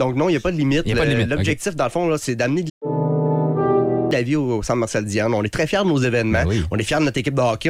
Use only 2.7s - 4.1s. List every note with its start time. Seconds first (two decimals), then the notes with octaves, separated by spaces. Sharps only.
2.82 C3 D#3 G3 B3 D4 A4
3.19 A4
3.54 E2 B2 G3 G4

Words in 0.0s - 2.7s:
Donc, non, il n'y a pas de limite. Il y a pas de Le- limite, L'objectif, dans le fond, là, c'est d'amener de